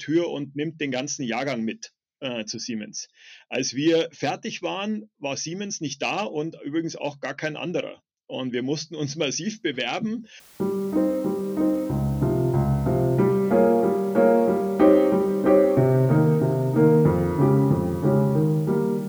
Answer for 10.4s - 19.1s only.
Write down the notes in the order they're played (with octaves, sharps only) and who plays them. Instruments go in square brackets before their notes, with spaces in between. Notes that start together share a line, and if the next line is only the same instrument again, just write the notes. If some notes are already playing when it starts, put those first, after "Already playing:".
[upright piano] G3
C4 D#4
G3
C4 D#4
C#2
C3 F3
C#2
C3 F3
G3
A#3 F4 G#4 C#5
G3
A#3 F4 G#4 C#5
G3
C4 D#4 G4 C#5
G3
C4 D#4 G4 C#5
C3
D#3 A#3 D#4
C3
D#3 A#3 D#4
F2
C#3 G#3 C#4 G4
F2
C#3 G#3 C#4 G4
D#3
G3 A#3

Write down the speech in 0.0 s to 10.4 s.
Tür und nimmt den ganzen Jahrgang mit äh, zu Siemens. Als wir fertig waren, war Siemens nicht da und übrigens auch gar kein anderer. Und wir mussten uns massiv bewerben